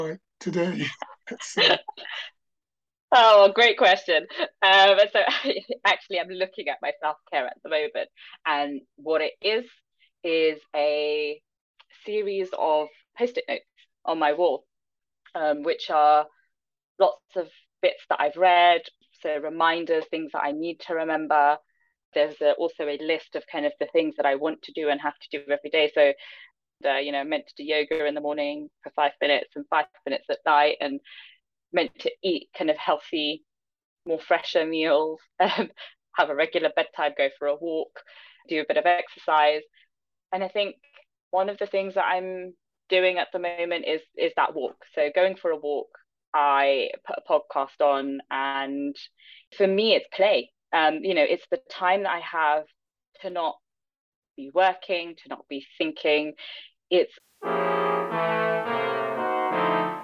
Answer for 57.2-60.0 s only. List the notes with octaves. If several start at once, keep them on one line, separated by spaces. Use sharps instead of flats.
F3 A#3 C#4 E4 G4 G#4
E3 A3
A2 C3 A#3
A#3 D#4 F#4 A#4 C5
D3 F3 A3 C4 D#4 E4